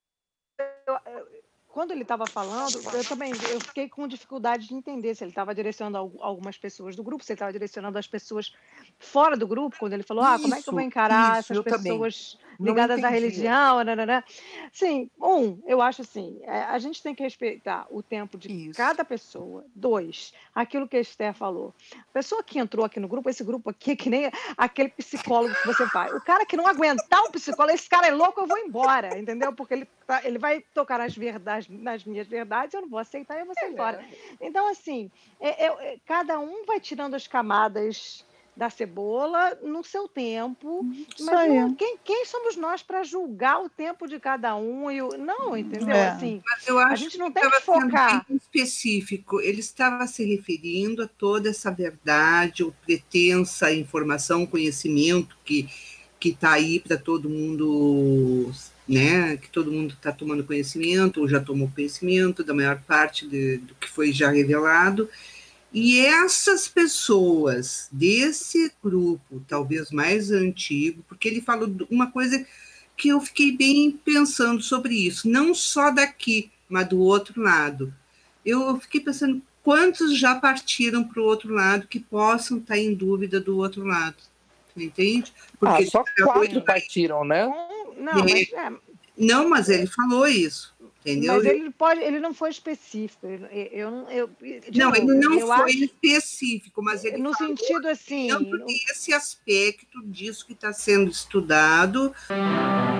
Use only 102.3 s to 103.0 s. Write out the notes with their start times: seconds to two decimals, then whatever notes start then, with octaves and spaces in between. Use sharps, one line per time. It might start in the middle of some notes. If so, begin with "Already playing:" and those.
Already playing: G3
102.46 E3
102.51 C3
102.78 B2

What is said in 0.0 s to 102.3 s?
eu- eu- quando ele estava falando, eu também eu fiquei com dificuldade de entender se ele estava direcionando al- algumas pessoas do grupo, se ele estava direcionando as pessoas fora do grupo, quando ele falou, ah, como é que eu vou encarar isso, essas eu também. Ligadas à religião, nananã. Sim, um, eu acho assim, é, a gente tem que respeitar o tempo de Isso. cada pessoa. Dois, aquilo que a Esther falou. A pessoa que entrou aqui no grupo, esse grupo aqui, é que nem aquele psicólogo que você vai. O cara que não aguentar um psicólogo, esse cara é louco, eu vou embora, entendeu? Porque ele, tá- ele vai tocar nas, verdades, nas minhas verdades, eu não vou aceitar, eu vou sair fora. Então, assim, é- é- é- cada um vai tirando as camadas da cebola no seu tempo. Isso Mas não- quem, quem somos nós para julgar o tempo de cada um? E o, não, entendeu? É. Assim, Mas eu a acho gente não que tem que focar. bem específico. Ele estava se referindo a toda essa verdade, ou pretensa informação, conhecimento que que está aí para todo mundo, né? Que todo mundo está tomando conhecimento ou já tomou conhecimento da maior parte de- do que foi já revelado. E essas pessoas desse grupo, talvez mais antigo, porque ele falou uma coisa que eu fiquei bem pensando sobre isso, não só daqui, mas do outro lado. Eu fiquei pensando quantos já partiram para o outro lado que possam estar em dúvida do outro lado. Tu entende? Ah, Porque só já foi- quatro partiram, né? Não, mas, é, Não, mas ele falou isso, entendeu? mas ele pode, ele não foi específico. Eu, eu, não- eu, não, novo, ele não eu foi acho- específico, mas ele no falou sentido assim, desse aspecto disso que está sendo estudado,